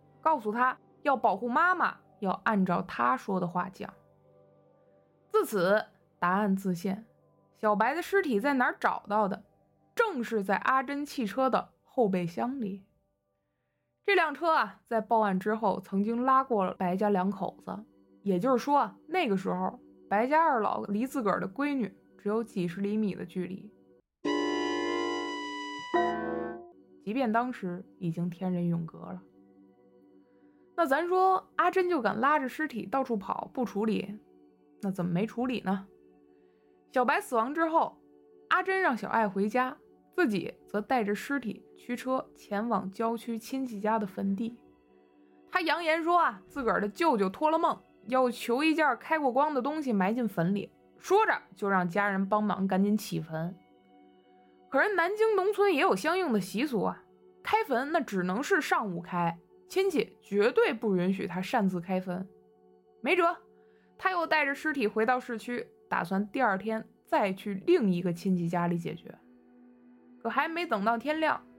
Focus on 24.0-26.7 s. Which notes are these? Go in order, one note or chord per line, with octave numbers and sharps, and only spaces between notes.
F#2 D4 F4 G#4 B5
E2 A3 F4 F5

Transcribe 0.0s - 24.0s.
告诉他要保护妈妈，要按照他说的话讲。自此，答案自现：小白的尸体在哪儿找到的？正是在阿珍汽车的后备箱里。这辆车啊，在报案之后曾经拉过了白家两口子，也就是说，那个时候白家二老离自个儿的闺女只有几十厘米的距离，